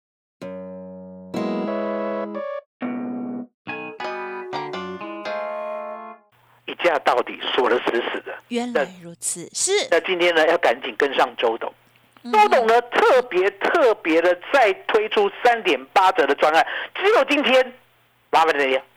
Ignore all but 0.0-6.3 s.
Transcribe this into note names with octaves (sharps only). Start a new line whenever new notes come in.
F#2
F#3 G#3 A#3 B3 E4
B4 C#5 E5
C#5 D5
C#2 B2
B1 D#3 A4 G#5
G3 B3 F#4 G#4 D#5
D3 G3 A#3 A#5
F#2 D4 F4
G#3 E4
G#3 A3 F4 G#4 C5 D#5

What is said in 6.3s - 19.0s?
一价到底锁得死死的。原来如此，是，那今天呢，要赶紧跟上周董，周董呢特别特别的再推出三点八折的专案，只有今天，麻烦你。